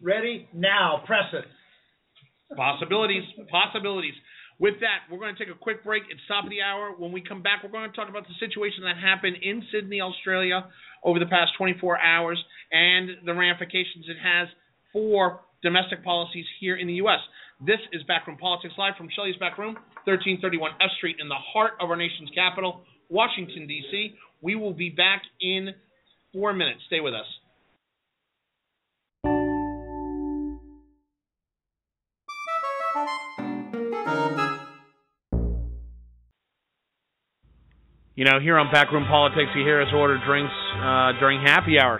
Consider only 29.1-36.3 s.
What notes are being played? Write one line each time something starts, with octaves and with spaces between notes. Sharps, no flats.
A1 D4 F#4 A5
D6
E5
C#5
E5
D4
C6
G#2 B2 D4
A#3
G#4 A4
D3 E3 C#4 D#4 A#4
G#4 G#5 E6
A#1